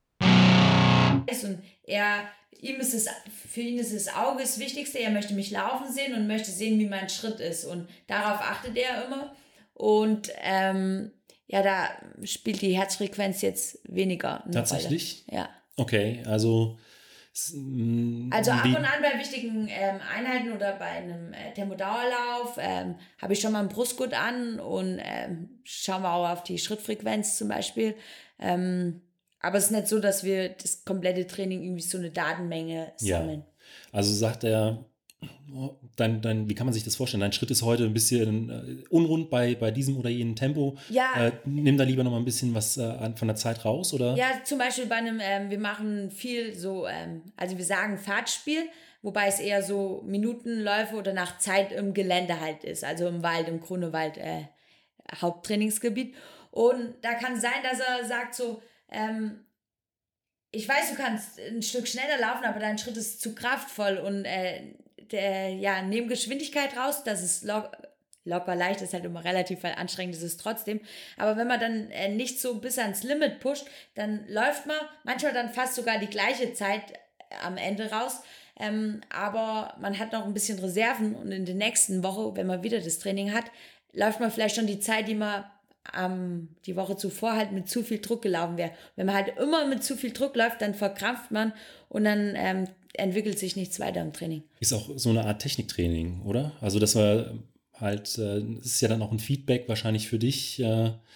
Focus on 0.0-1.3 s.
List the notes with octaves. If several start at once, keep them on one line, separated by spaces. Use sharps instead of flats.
F#2 B2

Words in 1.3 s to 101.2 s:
ist und er, ihm ist es, für ihn ist das Auge das Wichtigste, er möchte mich laufen sehen und möchte sehen, wie mein Schritt ist und darauf achtet er immer und ähm, ja, da spielt die Herzfrequenz jetzt weniger. Tatsächlich? Rolle. Ja. Okay, also. Also ab und an bei wichtigen ähm, Einheiten oder bei einem äh, Thermodauerlauf ähm, habe ich schon mal einen Brustgurt an und ähm, schauen wir auch auf die Schrittfrequenz zum Beispiel. Ähm, aber es ist nicht so, dass wir das komplette Training irgendwie so eine Datenmenge sammeln. Ja. Also sagt er, dein, dein, wie kann man sich das vorstellen? Dein Schritt ist heute ein bisschen äh, unrund bei, bei diesem oder jenem Tempo. Ja. Äh, nimm da lieber noch mal ein bisschen was äh, von der Zeit raus, oder? Ja, zum Beispiel bei einem, ähm, wir machen viel so, ähm, also wir sagen Fahrtspiel, wobei es eher so Minutenläufe oder nach Zeit im Gelände halt ist, also im Wald, im Grunewald, äh, Haupttrainingsgebiet. Und da kann sein, dass er sagt so, ähm, ich weiß, du kannst ein Stück schneller laufen, aber dein Schritt ist zu kraftvoll und äh, der, ja, nehmen Geschwindigkeit raus, das ist lock, locker leicht, ist halt immer relativ weil anstrengend ist es trotzdem. Aber wenn man dann äh, nicht so bis ans Limit pusht, dann läuft man manchmal dann fast sogar die gleiche Zeit am Ende raus. Ähm, aber man hat noch ein bisschen Reserven und in der nächsten Woche, wenn man wieder das Training hat, läuft man vielleicht schon die Zeit, die man ähm, die Woche zuvor halt mit zu viel Druck gelaufen wäre. Wenn man halt immer mit zu viel Druck läuft, dann verkrampft man und dann ähm, entwickelt sich nichts weiter im Training. Ist auch so eine Art Techniktraining, oder? Also das war halt, äh, ist ja dann auch ein Feedback wahrscheinlich für dich, äh,